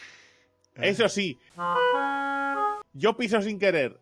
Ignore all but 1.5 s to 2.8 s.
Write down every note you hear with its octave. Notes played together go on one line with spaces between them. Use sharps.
F3
B4
C#4
G#4